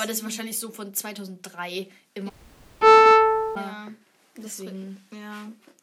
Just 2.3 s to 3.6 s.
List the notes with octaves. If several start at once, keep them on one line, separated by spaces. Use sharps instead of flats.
A4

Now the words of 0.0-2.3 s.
Aber das wahrscheinlich so von 2003 immer.